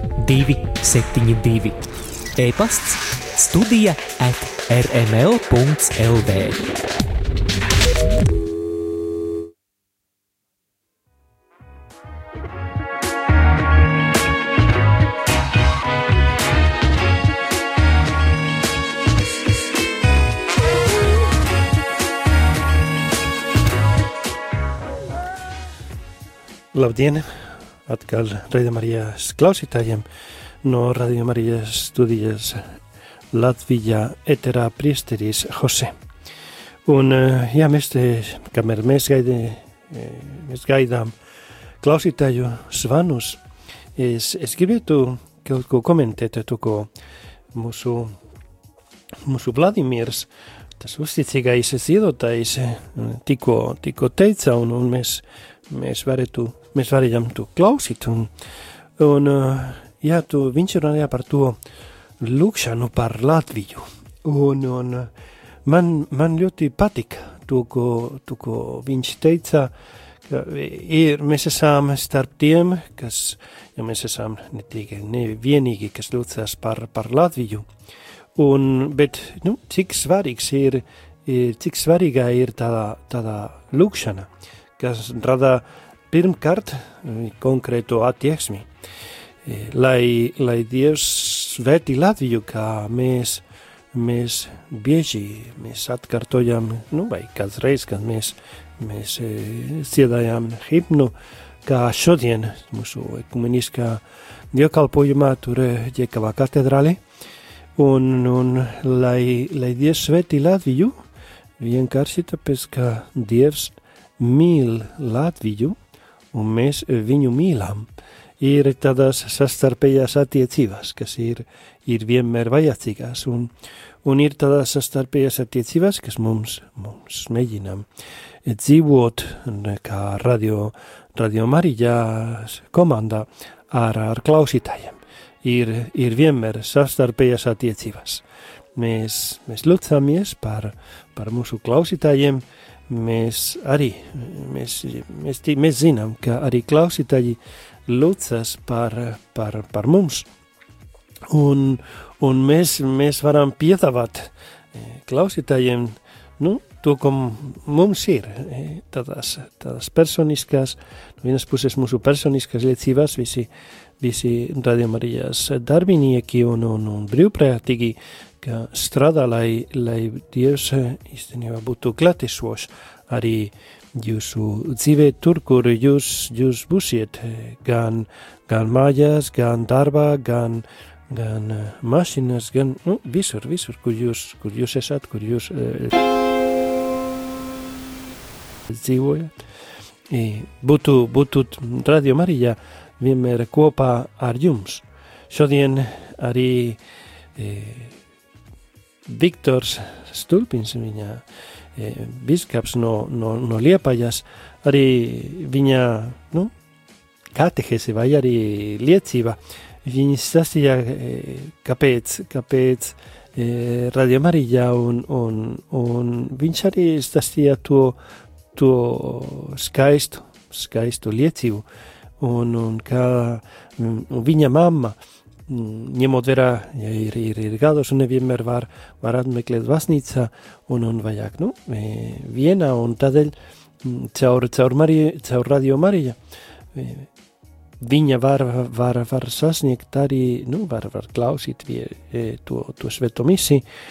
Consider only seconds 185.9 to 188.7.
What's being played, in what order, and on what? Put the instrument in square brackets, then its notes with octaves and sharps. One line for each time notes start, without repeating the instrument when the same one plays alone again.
[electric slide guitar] C4 [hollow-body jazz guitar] F4 G#4 [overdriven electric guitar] C5